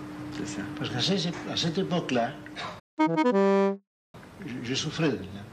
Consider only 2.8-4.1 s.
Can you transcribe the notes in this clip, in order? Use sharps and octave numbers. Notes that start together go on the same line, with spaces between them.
D#4
E3
D#4
B3
G3